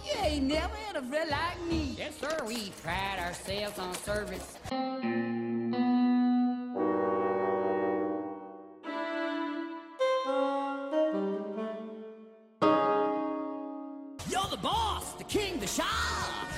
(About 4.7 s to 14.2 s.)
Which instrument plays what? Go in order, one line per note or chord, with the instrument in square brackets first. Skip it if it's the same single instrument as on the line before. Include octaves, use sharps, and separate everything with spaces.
[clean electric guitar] C4
A#2
B3
[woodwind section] G2 A#2 D#4 F#4
[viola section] D4 E4
[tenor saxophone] C5
C#4
D#4
G3
G#3
A3
[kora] C#4 D#4 G#4